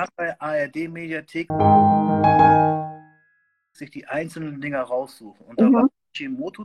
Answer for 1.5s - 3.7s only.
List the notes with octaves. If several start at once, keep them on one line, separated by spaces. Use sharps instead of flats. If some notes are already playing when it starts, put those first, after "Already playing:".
Already playing: D#3
G#2 G5
G#2
D#3
D#3
D#3 G#5
D#3 G#5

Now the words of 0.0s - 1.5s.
kann bei ARD Mediathek